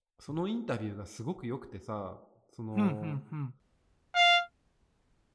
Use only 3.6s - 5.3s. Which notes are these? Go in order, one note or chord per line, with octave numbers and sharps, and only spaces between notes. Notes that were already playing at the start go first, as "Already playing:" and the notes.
F5